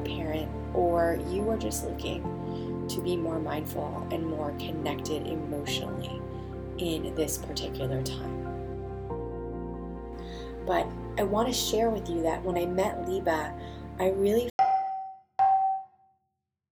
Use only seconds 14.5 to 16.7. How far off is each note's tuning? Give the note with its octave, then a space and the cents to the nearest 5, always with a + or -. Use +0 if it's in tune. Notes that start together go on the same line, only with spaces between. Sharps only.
G5 -40
G5 -30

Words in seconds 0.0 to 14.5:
a parent or you are just looking to be more mindful and more connected emotionally in this particular time. But I want to share with you that when I met Liba, I really